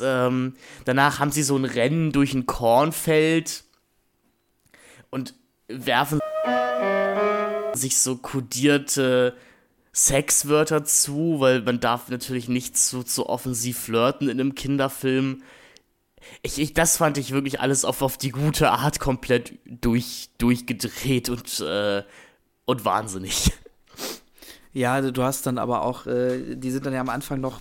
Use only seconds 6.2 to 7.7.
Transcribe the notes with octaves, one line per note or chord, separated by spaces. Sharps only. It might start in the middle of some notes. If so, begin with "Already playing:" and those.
Already playing: D#5
B3
G3
F5
G#3 E5